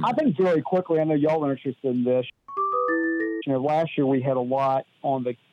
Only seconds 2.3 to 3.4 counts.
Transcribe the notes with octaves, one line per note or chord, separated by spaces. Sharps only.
C#6
G4 D6
B4 D#6
E4 A6
E4 A6
A4 A#6